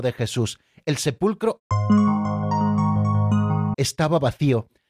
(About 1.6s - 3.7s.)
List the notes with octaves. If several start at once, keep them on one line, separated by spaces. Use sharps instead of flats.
G#2 C6
G#3 C6
C#6
D#3
G#2 C6
G#2
A#5
G#3
D#3 C#6
G#2
C#6
G#2
G#3 D#6
D#3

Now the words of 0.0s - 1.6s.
de Jesús. El sepulcro